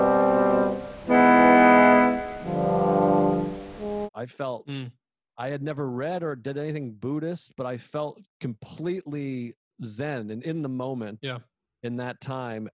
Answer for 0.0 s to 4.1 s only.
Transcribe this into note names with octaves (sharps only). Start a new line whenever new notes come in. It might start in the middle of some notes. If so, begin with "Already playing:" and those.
Already playing: B2 G3 C4
G#2 E3 G#3 B3 E4
G2 D3 F3
G#3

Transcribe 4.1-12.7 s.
I felt Mm. I had never read or did anything Buddhist, but I felt completely zen and in the moment Yeah. in that time.